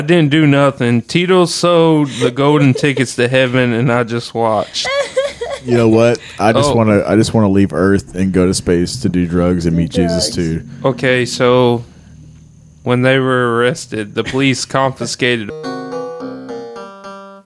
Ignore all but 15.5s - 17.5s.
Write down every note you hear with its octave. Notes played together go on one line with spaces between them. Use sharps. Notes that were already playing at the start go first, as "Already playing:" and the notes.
Already playing: D#3
C3 F#4
E3
C2
A#2
G3
G3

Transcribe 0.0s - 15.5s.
didn't do nothing. Tito sold the golden tickets to heaven, and I just watched. You know what? I just Oh. want to. I just want to leave Earth and go to space to do drugs and meet Jesus too. Okay, so when they were arrested, the police confiscated